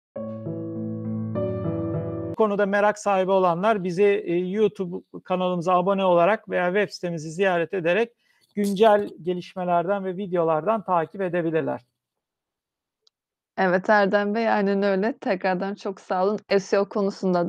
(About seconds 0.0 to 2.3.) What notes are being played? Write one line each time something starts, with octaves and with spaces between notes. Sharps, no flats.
A2 C#5
E3
A2
A2
F#2 D5
E3
E3